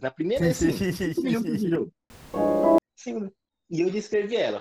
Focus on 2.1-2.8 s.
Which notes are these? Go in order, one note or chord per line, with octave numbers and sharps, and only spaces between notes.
G2 F3 G#3 C#5
E4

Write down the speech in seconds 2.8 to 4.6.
Sim. E eu descrevi ela.